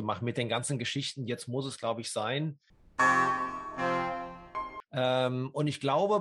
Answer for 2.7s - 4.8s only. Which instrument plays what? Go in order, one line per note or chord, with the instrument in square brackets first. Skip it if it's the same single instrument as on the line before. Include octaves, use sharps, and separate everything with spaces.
[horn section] C3 F3 C4 G4 [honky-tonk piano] C#6
[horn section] C3 F3 C4
[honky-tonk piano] C6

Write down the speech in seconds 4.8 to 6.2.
Ähm, und ich glaube,